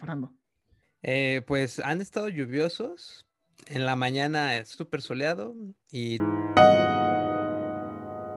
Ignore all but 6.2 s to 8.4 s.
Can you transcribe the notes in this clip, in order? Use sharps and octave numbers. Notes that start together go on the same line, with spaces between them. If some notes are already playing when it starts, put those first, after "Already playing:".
Already playing: G#2 E3
D#5 F#5